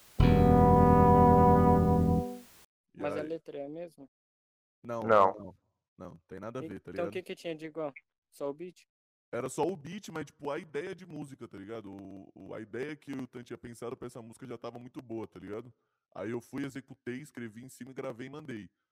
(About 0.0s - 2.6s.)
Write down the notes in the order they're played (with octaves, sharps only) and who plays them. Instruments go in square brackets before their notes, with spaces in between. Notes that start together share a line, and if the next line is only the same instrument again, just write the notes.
[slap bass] E1 F#2 [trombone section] G3 B3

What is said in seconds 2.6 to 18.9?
E Mas a aí- letra é a mesma? Não, Não. não, não, tem nada a ver, tá Então o ligado? que que tinha de igual? Só o beat? Era só o beat, mas, tipo, a ideia de música, tá ligado? O, o- a ideia que o Tan tinha pensado pra essa música já tava muito boa, tá ligado? Aí eu fui, executei, escrevi em cima, e gravei e mandei.